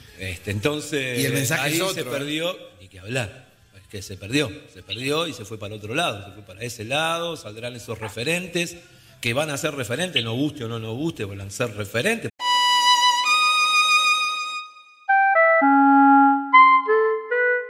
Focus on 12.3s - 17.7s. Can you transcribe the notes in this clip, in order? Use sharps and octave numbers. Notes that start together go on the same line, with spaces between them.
B5
D#6
G5
E5
C#4
C6
A4
B4